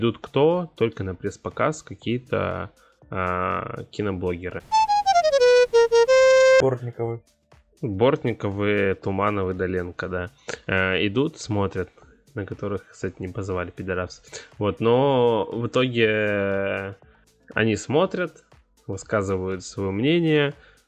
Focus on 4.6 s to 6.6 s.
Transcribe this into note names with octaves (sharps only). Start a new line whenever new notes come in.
A5
G#5
G5
F5
D#5
C#5
B4
A#4
A#4
C5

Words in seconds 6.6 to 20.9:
Бортниковы. Бортниковы, Тумановы, Доленко, да. Э, идут, смотрят, на которых, кстати, не позывали пидорас. Вот, но в итоге э, они смотрят, высказывают свое мнение,